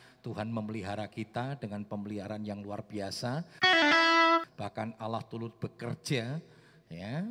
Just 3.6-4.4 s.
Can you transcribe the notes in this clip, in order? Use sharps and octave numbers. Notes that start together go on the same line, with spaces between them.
F#4
E4
D4
E4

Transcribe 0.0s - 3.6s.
Tuhan memelihara kita dengan pemeliharaan yang luar biasa.